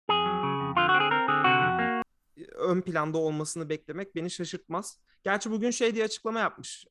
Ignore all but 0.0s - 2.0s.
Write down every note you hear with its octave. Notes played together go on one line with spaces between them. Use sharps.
F2 G#4
F#3
C#3
F2
D3 F4
F#4
C4
G#4
C4 A#4
D3 G#4
C3 F#4
F2
A#3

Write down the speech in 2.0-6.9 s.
ön planda olmasını beklemek beni şaşırtmaz. Gerçi bugün şey diye açıklama yapmış.